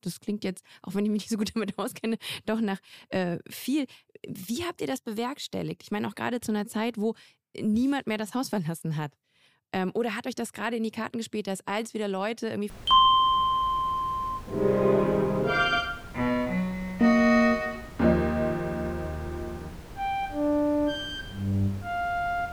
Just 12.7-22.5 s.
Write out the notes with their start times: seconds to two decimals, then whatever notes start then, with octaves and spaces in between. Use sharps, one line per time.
12.87 C6 G7
14.51 C3 D#3 F3 G3 G#3
15.48 F5 D6 G6
16.15 B2
16.50 F#3
17.01 A#3 F#4 D#5
17.99 D#2 F3 D#5
19.97 G5
20.31 D4
20.88 G6
21.31 G2
21.83 F5